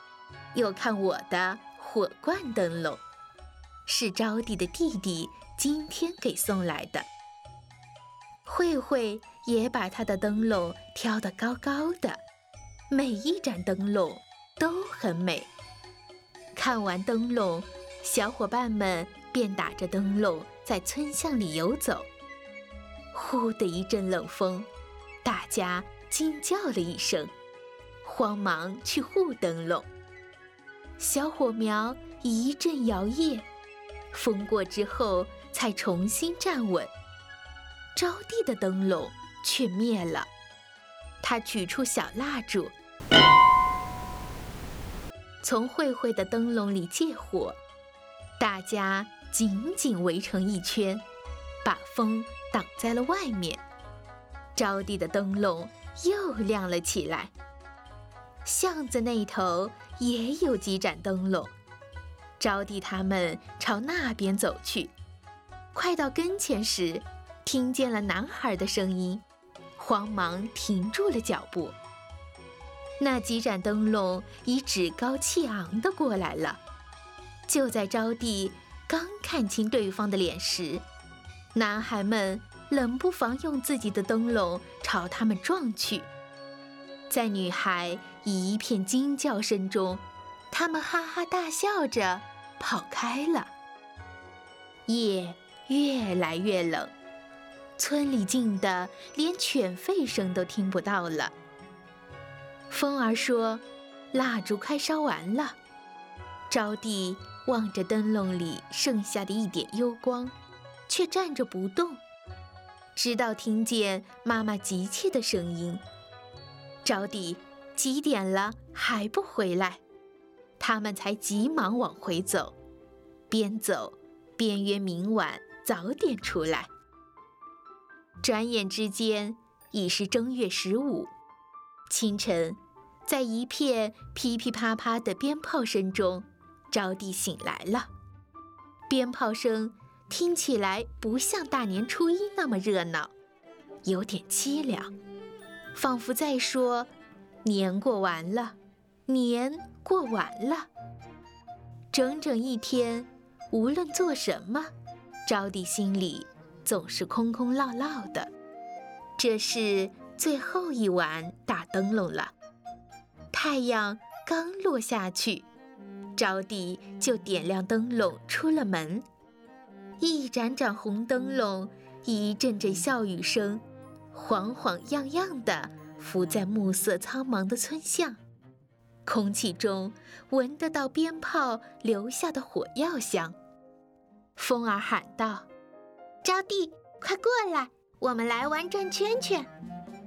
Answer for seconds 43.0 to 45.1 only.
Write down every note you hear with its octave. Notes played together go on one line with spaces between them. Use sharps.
F#5 B5 C6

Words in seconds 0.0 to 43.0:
又看我的火罐灯笼，是招娣的弟弟今天给送来的。慧慧也把她的灯笼挑得高高的，每一盏灯笼都很美。看完灯笼，小伙伴们便打着灯笼在村巷里游走。呼的一阵冷风，大家惊叫了一声，慌忙去护灯笼。小火苗一阵摇曳，风过之后才重新站稳。招娣的灯笼却灭了，他取出小蜡烛，